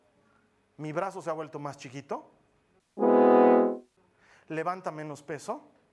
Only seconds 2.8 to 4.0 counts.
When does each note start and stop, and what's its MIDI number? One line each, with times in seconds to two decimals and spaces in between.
3.00 3.73 56
3.00 3.73 59
3.00 3.73 60
3.00 3.73 64
3.00 3.73 66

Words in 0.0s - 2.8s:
Mi brazo se ha vuelto más chiquito,